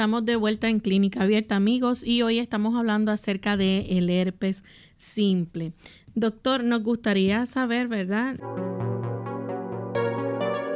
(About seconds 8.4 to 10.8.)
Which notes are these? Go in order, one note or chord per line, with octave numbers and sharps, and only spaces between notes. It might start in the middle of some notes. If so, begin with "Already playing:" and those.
Already playing: A#2 C#4 G4 B4
F#3
A#2
A#2
C#4
F#3
A#2
A#2 A#4 C#5
C#4
F#3 D5
C#5